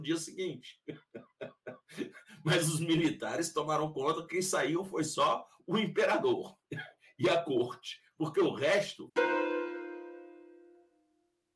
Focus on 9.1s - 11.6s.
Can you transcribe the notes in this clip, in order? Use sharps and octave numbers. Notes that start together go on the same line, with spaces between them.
D#4 F4 B4 C5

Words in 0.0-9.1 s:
dia seguinte. Mas os militares tomaram conta, quem saiu foi só o imperador e a corte, porque o resto